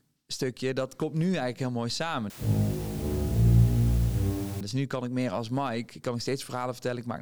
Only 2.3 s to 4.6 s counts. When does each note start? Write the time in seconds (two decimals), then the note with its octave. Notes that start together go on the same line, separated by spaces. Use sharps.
2.41 G#1
2.93 D2
3.30 A#1
3.65 A#1
4.09 G2